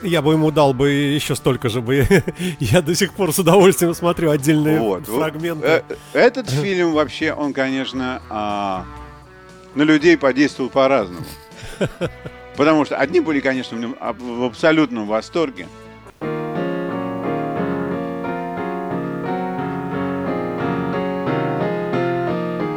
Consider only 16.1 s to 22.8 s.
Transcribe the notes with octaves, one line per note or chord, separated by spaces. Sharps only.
D#3 A#3 F4
F3 G#3 C#4
A#2 F#3 C#4
D#3 A#3 C#4 F4 G#4
F#2 C#3 F3 G#3 C#4
F3 A#3 C#4
F3 C4 F4 A#4
F#3 C#4 F4 G#4
C#3 F3 A#3 D#4
F#3 C4 F#4 A#4
F2 C#3 F#3
F#2 C#3 F#3 C#4
A#2 F3 C4 D#4 G#4
F2 C#3 F#3 A#3
F#3 C#4 G#4
C3 D#3 F#3 C#4 F4
F3 G#3 D#4 G#4
C3 F3 C4 F4
F3 A#3 D#4
D#3 A#3 D#4 G#4